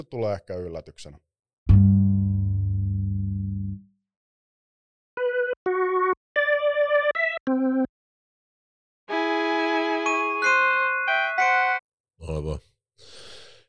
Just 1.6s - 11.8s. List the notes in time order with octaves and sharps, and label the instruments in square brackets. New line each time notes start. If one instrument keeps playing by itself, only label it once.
[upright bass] D2 G2
[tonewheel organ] B4
F#4
D5
E5
C4
[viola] E4 G#5 [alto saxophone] G#4
[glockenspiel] C#6 D#7
[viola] C5 [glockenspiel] F#6 C7 D#7
[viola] E5 [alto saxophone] G5
[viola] C5 [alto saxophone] F#5 [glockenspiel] B6 C#7 D7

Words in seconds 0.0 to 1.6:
tulee ehkä yllätyksenä.